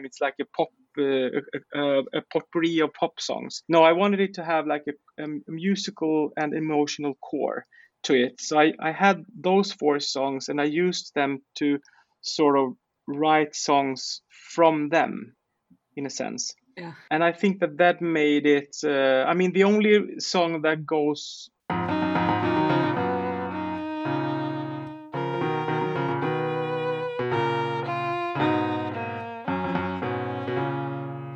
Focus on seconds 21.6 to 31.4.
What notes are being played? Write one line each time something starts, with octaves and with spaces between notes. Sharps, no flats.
F2 G#2
F#2 D#4
F#2
F2 G#2
F2 G#2
F#2 A#2 D#4
D#3 F#3
C#3 F3
A#2 C#3
F#2 A#2 B3
D#4
A#2 C#3
C#3 F3 A#4
F3
B2 D#3
B2 D#3
D#3 F#3
C#3 F3
A#2 C#3
B2 D#3 B4
B2
A#2 C#3 A#4
F4
C#3
G#2 B2 D#4
A#3
F#2 C#4
F2
F#2
G#2 B2 C#4
B2
A#2 C#3